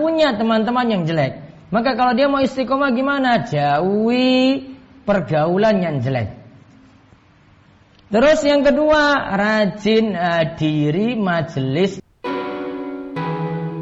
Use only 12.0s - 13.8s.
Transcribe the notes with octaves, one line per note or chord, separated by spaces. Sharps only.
C#4 D4 F#4 B4
D#3 E3 G#4 B4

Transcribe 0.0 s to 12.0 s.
punya teman-teman yang jelek. Maka kalau dia mau istiqomah gimana? Jauhi pergaulan yang jelek. Terus yang kedua, rajin hadiri majelis